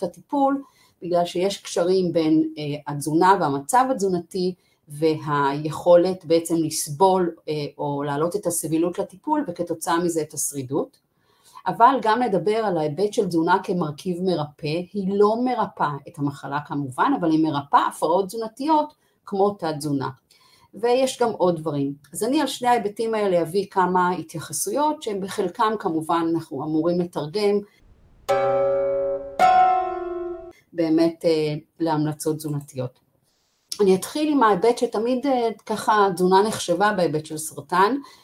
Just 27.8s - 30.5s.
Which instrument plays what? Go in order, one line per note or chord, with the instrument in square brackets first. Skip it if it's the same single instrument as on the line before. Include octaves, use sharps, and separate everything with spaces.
[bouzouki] C3 C#4 G5
[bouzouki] F4 F#4 E5 [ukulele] F#5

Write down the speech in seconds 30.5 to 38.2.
באמת אה, להמלצות תזונתיות. אני אתחיל עם ההיבט שתמיד אה, ככה תזונה נחשבה בהיבט של סרטן,